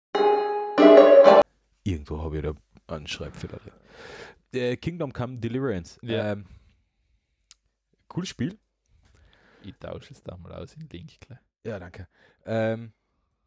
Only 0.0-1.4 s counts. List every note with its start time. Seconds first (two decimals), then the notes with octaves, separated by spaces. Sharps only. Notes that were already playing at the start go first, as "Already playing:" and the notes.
0.15 G#4
0.78 D4 G#4 E5
0.97 C#5
1.24 E3 A3 D5 A5